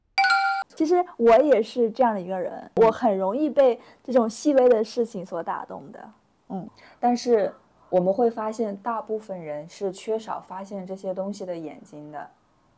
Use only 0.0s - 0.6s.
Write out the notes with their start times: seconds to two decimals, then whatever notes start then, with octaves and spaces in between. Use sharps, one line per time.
0.18 G5
0.24 F#6
0.30 F6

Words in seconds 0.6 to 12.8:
其实我也是这样的一个人，我很容易被这种细微的事情所打动的。嗯，但是我们会发现，大部分人是缺少发现这些东西的眼睛的。